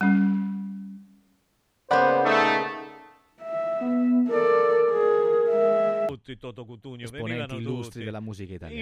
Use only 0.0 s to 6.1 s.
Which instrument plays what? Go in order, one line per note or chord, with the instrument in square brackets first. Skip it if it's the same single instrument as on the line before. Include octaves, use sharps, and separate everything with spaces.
[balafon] G3 C#4
[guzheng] C#3 A#3 B3 [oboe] C5 [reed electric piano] D5 F#5 B5
[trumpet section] A3 [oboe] D#4
[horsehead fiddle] E5
[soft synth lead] B3
[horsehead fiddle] A4 D5 [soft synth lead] A#4
[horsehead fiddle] G#4
G#3 E5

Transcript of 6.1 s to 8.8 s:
tutti, Toto Cutugno, Esponenti venivano illustri tutti. della musica italiana.